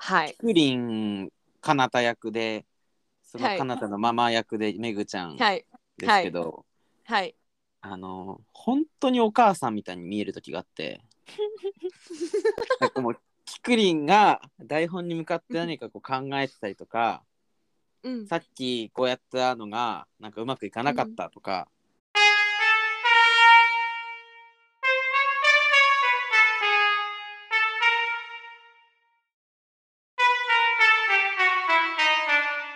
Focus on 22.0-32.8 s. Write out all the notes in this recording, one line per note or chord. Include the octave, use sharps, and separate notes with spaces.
G#4
A4
A#4
C5
C#5
D5
C#5
B4
A4
G#4
A4
A#4
B4
A#4
A4
G4
F#4
E4
D#4
D4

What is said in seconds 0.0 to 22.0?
はい。クリンかなた役でそのはい。かなたのママ役でめぐちゃんではい。すけど、はい。あの本当にお母さんみたいに見える時があってなんかもうキクリンが台本に向かって何かこう考えてたりとかうん。さっきこうやったのがなんかうまくいかなかったとか、